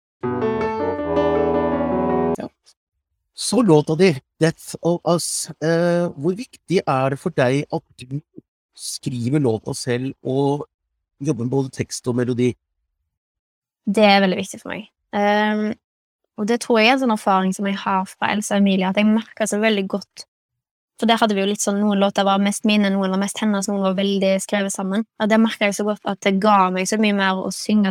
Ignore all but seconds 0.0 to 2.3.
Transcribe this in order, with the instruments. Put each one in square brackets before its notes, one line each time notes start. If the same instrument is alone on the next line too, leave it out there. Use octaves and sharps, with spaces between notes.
[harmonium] G2 [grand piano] B2
[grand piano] A3
[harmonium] E2
[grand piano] A4
[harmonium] F#2
[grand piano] D4
[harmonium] E2 [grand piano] D4
[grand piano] D4
A4
D4
C#4
F#3
F#4